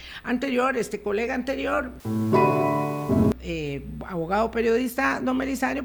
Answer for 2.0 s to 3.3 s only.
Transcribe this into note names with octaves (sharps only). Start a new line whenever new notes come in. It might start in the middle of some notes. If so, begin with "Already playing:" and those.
A2
D3 F#4 E5 B5 B6 D#7
F#1 D#2 A2 C#3 E5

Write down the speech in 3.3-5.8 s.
eh, abogado periodista don Melisario,